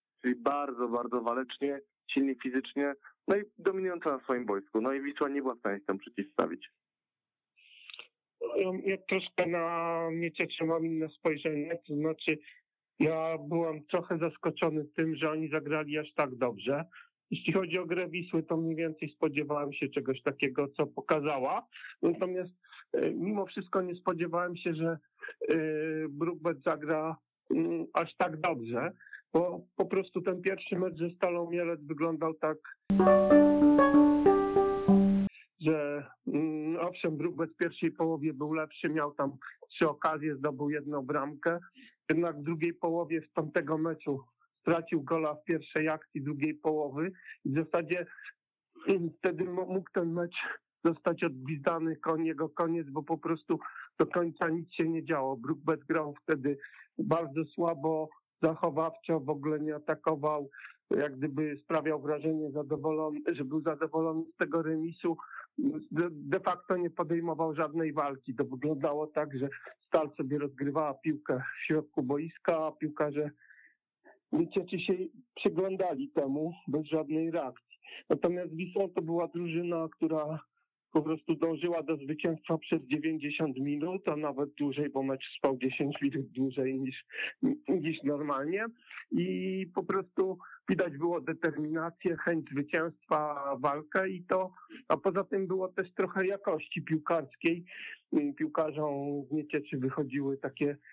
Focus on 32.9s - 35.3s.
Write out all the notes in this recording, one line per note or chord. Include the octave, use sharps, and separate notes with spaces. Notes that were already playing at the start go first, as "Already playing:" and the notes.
Already playing: G3
F#4
D5
D4 D5
D4
C#5
D4
G4
G4
G3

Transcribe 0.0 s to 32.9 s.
Czyli bardzo, bardzo walecznie, silnie fizycznie, no i dominująca na swoim boisku. No i Wisła nie była w stanie się temu przeciwstawić. Ja, ja troszkę na Mieciecie mam inne spojrzenie, to znaczy ja byłem trochę zaskoczony tym, że oni zagrali aż tak dobrze. Jeśli chodzi o grę Wisły, to mniej więcej spodziewałem się czegoś takiego, co pokazała. Natomiast e, mimo wszystko nie spodziewałem się, że e, Brookbet zagra mm, aż tak dobrze, bo po prostu ten pierwszy mecz ze Stalą Mielec wyglądał tak,